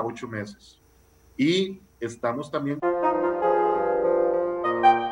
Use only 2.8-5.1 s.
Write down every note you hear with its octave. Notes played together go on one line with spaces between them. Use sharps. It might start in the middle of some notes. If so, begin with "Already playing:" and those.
F3 F4
D#4
G2
F4
F3 G#4
G2
F3
F3
A#2 D#5
G5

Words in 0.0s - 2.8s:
ocho meses. Y estamos también